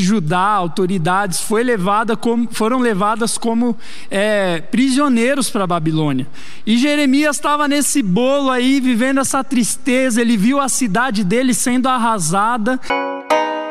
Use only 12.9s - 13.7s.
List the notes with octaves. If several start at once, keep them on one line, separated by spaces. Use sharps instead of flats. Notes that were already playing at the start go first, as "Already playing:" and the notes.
Already playing: F#3 C#4 F#4 B4
G#3 B3 D#4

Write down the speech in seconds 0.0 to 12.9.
Judá, autoridades, foi levada como, foram levadas como é, prisioneiros para a Babilônia. E Jeremias estava nesse bolo aí, vivendo essa tristeza. Ele viu a cidade dele sendo arrasada